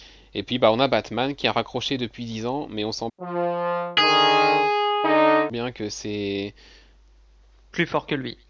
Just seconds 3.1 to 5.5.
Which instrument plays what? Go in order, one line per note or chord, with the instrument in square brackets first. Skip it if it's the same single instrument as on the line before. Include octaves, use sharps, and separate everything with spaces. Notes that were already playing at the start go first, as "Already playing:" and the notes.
[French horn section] F3
[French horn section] D3 D#3 [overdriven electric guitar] G#4
[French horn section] D3 D#4